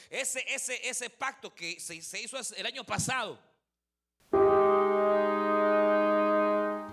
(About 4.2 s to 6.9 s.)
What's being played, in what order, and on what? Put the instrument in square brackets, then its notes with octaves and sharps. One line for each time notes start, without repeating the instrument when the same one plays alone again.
[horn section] G#3 D#4 [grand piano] G4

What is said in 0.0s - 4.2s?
Ese, ese, ese pacto que se, se, hizo el año pasado